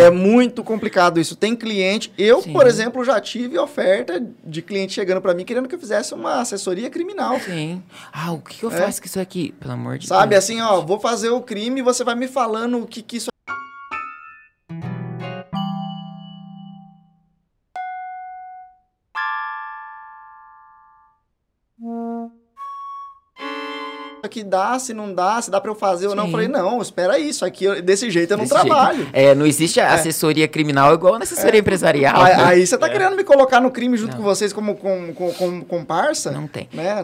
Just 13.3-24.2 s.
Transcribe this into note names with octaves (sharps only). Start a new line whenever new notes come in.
C#6 F6 C#7
D#6 E6 A6 C#7 D#7 E7
E3
B2 E3 F#3 G3 B3
F#4 G#4 C5 C#5 D#5 F5
E3 G3 G5 F#7
F#5
A5 C6 D6 F6 G#6 A6
A#3
C#6
C#4 D4 A4 C6